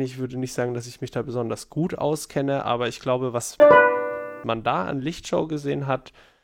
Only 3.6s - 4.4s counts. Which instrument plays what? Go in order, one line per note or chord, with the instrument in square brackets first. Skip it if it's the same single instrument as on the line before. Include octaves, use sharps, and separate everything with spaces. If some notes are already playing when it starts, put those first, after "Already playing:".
Already playing: [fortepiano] D4 [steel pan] D5
[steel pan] B4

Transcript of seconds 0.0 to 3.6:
Ich würde nicht sagen, dass ich mich da besonders gut auskenne, aber ich glaube, was